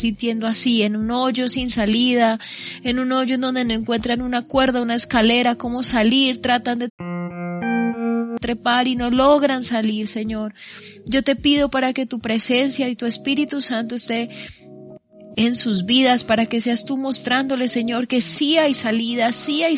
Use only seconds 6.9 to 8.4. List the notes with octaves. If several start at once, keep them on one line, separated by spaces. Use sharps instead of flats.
F3
F3
A#3 G5
A#3